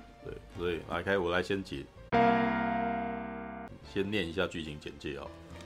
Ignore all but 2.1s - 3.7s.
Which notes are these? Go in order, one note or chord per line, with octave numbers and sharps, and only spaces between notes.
C2 A#3 A#4 F5